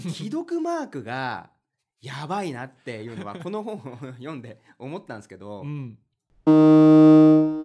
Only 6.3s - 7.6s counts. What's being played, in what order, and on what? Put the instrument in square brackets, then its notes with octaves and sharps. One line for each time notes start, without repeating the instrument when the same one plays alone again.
[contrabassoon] D#3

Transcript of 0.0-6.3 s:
既読マークがやばいなっていうのはこの本を読んで思ったんですけど、うん